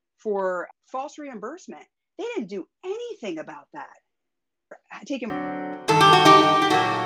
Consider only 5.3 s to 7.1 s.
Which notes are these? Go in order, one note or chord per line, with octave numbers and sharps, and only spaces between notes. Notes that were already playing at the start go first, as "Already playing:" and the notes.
Already playing: D3 F#3 C4
G2 D#3 A4
G4
F#4
D#4 G4
G4
A#2 F#3 A#3 F#4 A4